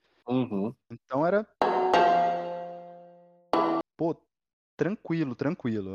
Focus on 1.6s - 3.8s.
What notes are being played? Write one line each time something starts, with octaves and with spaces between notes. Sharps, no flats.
F#3
F3
E3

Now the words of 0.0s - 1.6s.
Uhum. Então era,